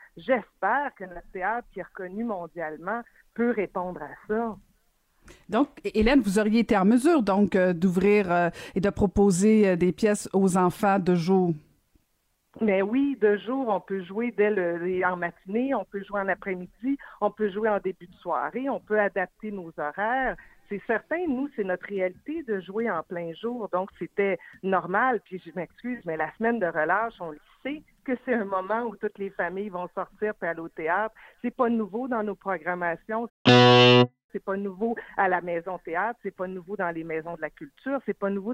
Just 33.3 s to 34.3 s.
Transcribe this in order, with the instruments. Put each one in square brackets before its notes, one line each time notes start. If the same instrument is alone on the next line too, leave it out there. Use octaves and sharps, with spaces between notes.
[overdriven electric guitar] B2 B3